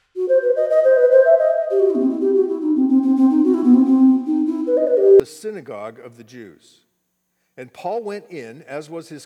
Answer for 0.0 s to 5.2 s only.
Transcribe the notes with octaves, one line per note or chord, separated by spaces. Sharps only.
F#4
C5
B4
D#5
D#5
C5
B4
C5
E5
D#5
G4
F#4
E4
B3
C4
E4
G4
F#4
E4
D#4
C4
C4
C4
C4
D#4
F#4
E4
B3
C4
C4
D#4
E4
B4
D#5
B4
G4